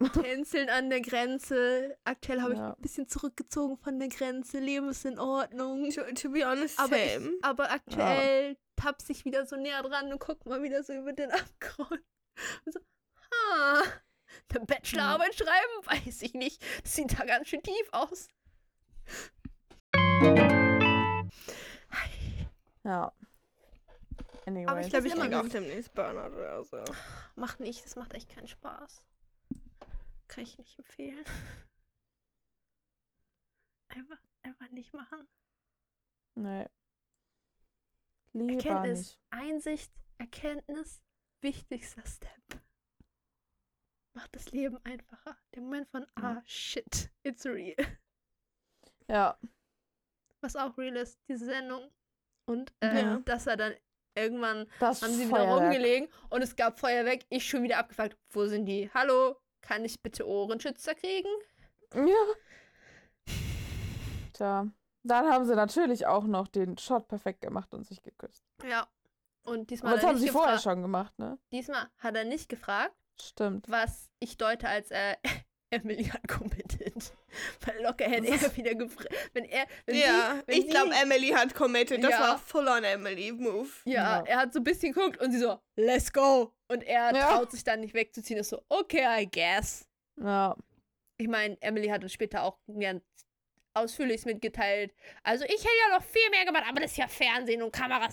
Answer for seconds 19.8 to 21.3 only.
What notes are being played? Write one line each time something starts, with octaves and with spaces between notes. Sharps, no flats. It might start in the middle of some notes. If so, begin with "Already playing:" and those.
G2 F3 C#5 C6
C#3 E3 C#4 A#4 D#5
B2 G3 A3 B3 C#4 D#4 D5
A2 C5
A4 A5 B5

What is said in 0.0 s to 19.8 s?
Tänzeln an der Grenze. Aktuell habe ich Ja. ein bisschen zurückgezogen von der Grenze. Leben ist in Ordnung. To, to be honest, Aber, same. ich, aber aktuell tapse ich wieder so näher dran und guck mal wieder so über den Abgrund. Und so, ha, eine Bachelorarbeit schreiben? Weiß ich nicht. Das sieht da ganz schön tief aus.